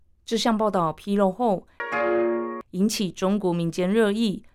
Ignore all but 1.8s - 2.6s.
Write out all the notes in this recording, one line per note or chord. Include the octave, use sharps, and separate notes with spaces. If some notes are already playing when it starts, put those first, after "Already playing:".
Already playing: A#4 C#5
A#2 F4 G#4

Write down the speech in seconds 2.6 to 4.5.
引起中国民间热议。